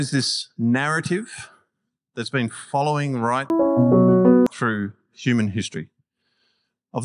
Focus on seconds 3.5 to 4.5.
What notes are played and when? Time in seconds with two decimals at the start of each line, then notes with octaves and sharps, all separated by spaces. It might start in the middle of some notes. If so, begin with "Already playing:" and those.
Already playing: E4
3.59 C#4
3.76 B2
3.92 F#3
4.08 F#4
4.25 B3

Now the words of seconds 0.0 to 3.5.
is this narrative that's been following right